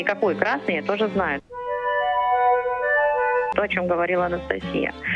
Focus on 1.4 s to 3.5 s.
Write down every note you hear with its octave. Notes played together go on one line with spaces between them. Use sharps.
B4
D5
B5
F#5
F#5
B4
B4
B4
D5
A5
B4
A5